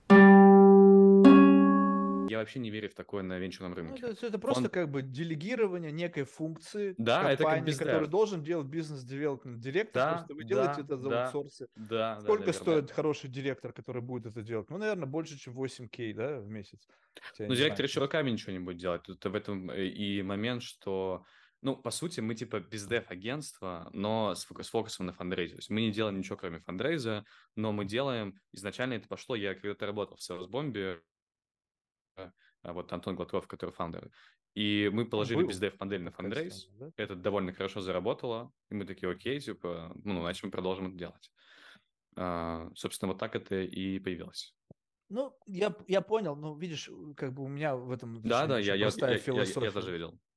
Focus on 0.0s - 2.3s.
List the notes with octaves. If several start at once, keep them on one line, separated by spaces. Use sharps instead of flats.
G3
C#4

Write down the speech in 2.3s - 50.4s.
Я вообще не верю в такое на венчурном ну, рынке. Ну, это, это просто Фонд... как бы делегирование некой функции да, компании, это как который должен делать бизнес-девелопмент директор, да, просто вы да, делаете это за да, аутсорсе. Да, Сколько да, стоит хороший директор, который будет это делать? Ну, наверное, больше, чем 8К, да, в месяц. Ну, директор еще руками ничего не будет делать. Тут в этом и момент, что ну, по сути, мы типа бездев агентство, но с, с фокусом на фандрейзе. То есть мы не делаем ничего, кроме фандрейза, но мы делаем... Изначально это пошло, я когда-то работал в Salesbomb, а вот Антон Гладков, который фаундер, и мы положили Был. бездев модель на фандрейз, да? это довольно хорошо заработало, и мы такие, окей, типа, ну, значит, мы продолжим это делать. А, собственно, вот так это и появилось. Ну, я, я понял, но видишь, как бы у меня в этом да, да, я, я, я, я, я тоже видел